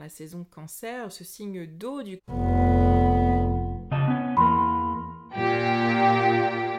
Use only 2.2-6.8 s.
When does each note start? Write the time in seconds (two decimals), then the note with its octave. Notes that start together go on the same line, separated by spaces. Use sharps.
2.31 F1 B3
3.91 C#3 D#5 A5
4.07 B3 C#4
4.37 E2 E3 A#3 B5 C6
5.36 A#2 G4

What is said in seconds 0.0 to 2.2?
la saison cancer, ce signe d'eau du